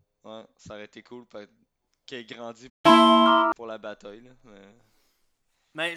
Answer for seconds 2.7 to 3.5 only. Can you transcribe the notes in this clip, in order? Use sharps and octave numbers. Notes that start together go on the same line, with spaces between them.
A#3 E4 A5 C6
A#5 D6 F6